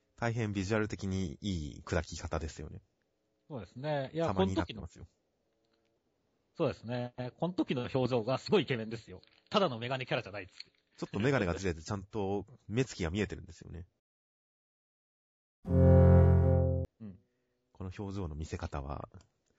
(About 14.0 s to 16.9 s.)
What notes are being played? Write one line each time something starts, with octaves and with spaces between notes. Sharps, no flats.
F2 C3